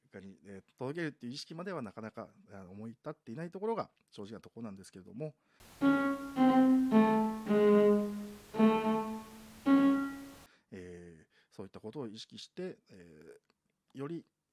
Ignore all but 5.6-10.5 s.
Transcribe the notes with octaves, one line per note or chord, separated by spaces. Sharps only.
C#4
C4
A3
G#3
A3
C#4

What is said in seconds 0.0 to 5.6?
かに、えー届けるっていう意識まではなかなか思い立っていないところが正直なところなんですけれども、